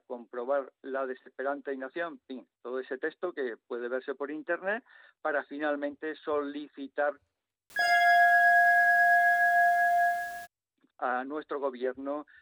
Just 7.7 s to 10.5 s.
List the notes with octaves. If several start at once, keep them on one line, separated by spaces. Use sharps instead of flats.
F5 G#6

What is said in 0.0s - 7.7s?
comprobar la desesperante inacción, todo ese texto que puede verse por Internet, para finalmente solicitar